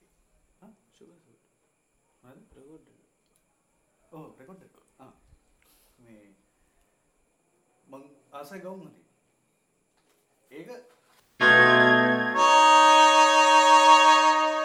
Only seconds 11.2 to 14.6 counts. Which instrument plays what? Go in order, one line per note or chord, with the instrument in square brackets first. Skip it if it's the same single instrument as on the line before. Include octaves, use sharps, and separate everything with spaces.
[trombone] B2 [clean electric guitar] A3 D#4 F4 [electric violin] G#6
[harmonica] D#4 C#5